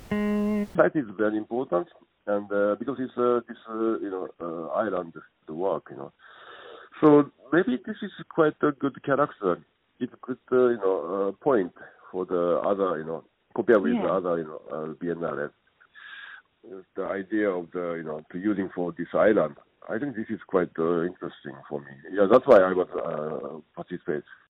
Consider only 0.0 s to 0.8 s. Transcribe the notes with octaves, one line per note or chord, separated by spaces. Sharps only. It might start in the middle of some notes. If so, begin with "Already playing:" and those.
G#3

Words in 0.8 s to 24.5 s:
site is very important, and uh, because it's uh, this uh, you know uh, island, the work. You know, so maybe this is quite a good character. It's a good uh, you know uh, point for the other you know compared with the other you know uh, Biennale. The idea of the you know to using for this island, I think this is quite uh, interesting for me. Yeah, that's why I was uh, participate.